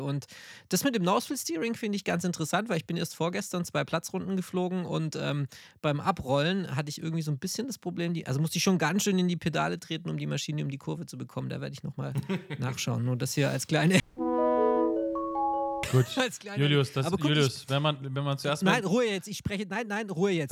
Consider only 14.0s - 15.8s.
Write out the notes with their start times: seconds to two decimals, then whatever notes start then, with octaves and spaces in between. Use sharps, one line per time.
14.18 B3 E4
14.38 D#5
14.57 A4
14.76 E4
14.96 C#5
15.15 C#6
15.35 G#5
15.54 C#5